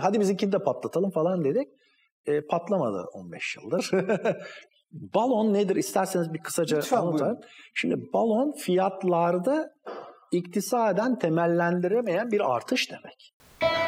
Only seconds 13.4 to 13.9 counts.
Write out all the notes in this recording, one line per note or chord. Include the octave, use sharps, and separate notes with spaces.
E4 E5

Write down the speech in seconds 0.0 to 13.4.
Hadi bizimkini de patlatalım falan dedik. E, patlamadı 15 yıldır. balon nedir isterseniz bir kısaca Lütfen, anlatayım. Şimdi balon fiyatlarda iktisaden temellendiremeyen bir artış demek.